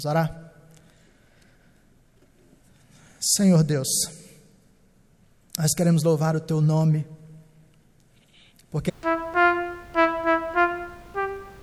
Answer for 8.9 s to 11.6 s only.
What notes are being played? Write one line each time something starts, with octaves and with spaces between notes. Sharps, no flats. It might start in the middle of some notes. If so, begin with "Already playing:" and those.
E4
F4
E4
E4
F4
G4